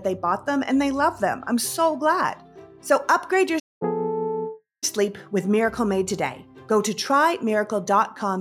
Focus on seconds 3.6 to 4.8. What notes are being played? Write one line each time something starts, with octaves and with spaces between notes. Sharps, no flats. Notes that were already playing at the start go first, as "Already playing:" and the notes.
F3 B3 G#4 A4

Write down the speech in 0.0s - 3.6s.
they bought them and they love them. I'm so glad. So upgrade your